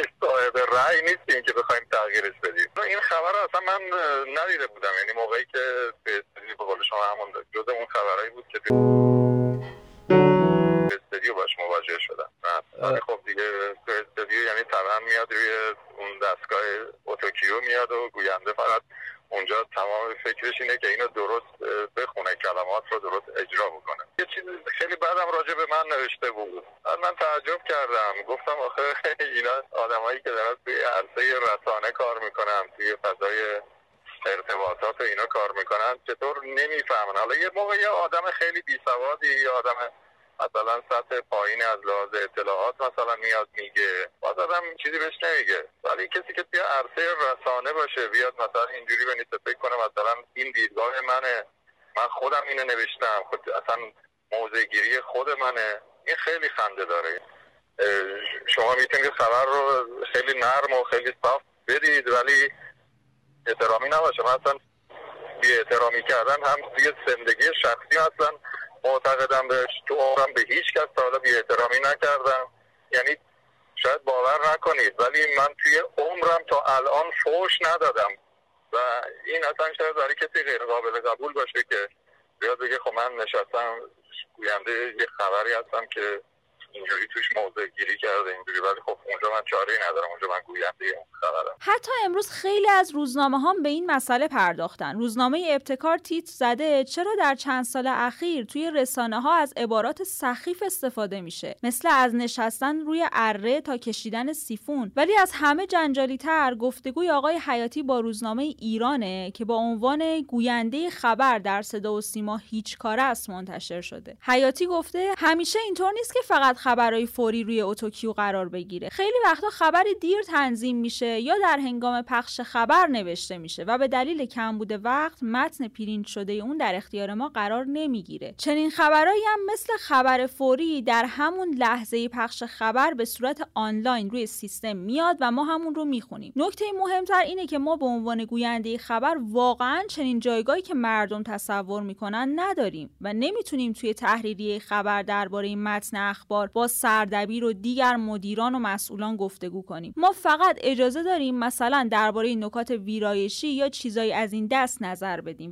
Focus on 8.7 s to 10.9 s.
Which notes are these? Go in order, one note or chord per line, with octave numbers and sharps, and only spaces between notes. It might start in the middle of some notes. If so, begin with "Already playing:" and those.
Already playing: B2 G#3
D3 F#3
E3